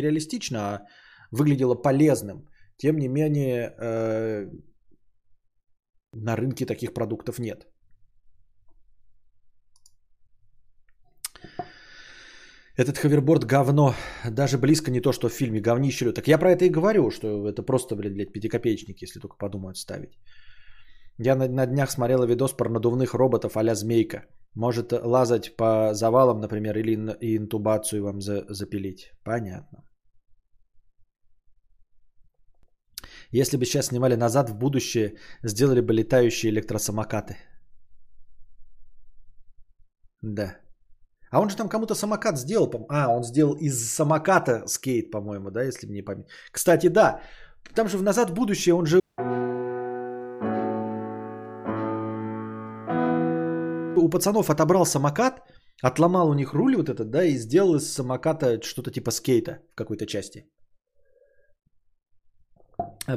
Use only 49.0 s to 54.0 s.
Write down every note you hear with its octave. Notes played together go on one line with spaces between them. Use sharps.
B2 B3 F#4
A2 A3 C#4 F#4
A2 A3 C#4
E3 B3 E4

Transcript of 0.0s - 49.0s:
реалистично, а выглядело полезным. Тем не менее, э, на рынке таких продуктов нет. Этот ховерборд говно. Даже близко не то, что в фильме говнище. Так я про это и говорю, что это просто, блядь, блядь пятикопеечник, если только подумают ставить. Я на, на днях смотрела видос про надувных роботов а змейка. Может лазать по завалам, например, или интубацию вам за, запилить. Понятно. Если бы сейчас снимали назад в будущее, сделали бы летающие электросамокаты. Да. А он же там кому-то самокат сделал. А, он сделал из самоката скейт, по-моему, да, если мне память. Кстати, да, там же в «Назад в будущее» он же